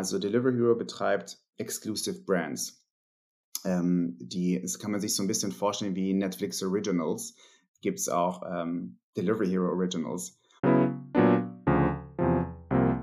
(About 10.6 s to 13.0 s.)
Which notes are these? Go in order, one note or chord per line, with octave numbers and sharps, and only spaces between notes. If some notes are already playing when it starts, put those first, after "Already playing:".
C#3 F#3 B3 E4
A#2 F#3 B3 D4
D2 C#3 F3
E2 C3 F3
C2 C3 F3 A#3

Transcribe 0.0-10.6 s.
Also Delivery Hero betreibt Exclusive Brands. Ähm, die, das kann man sich so ein bisschen vorstellen wie Netflix Originals. Gibt's auch ähm, Delivery Hero Originals.